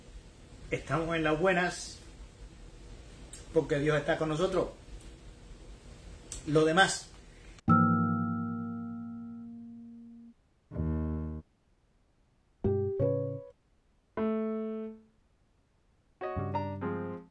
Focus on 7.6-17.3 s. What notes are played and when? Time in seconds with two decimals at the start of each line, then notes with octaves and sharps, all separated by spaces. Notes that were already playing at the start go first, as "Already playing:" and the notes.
7.68 G#2 E3 F3 A#3 G5 E6 F6
10.72 D#2
12.64 G2 B2 G#3 G4
12.99 A2 C#3 C#4 B4 C#5
14.17 A3
16.21 F#4 C#5 D#5
16.37 G2 C#3 G3
16.54 D4 A#5
16.81 F3 G#3 C4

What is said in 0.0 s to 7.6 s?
estamos en las buenas porque Dios está con nosotros. Lo demás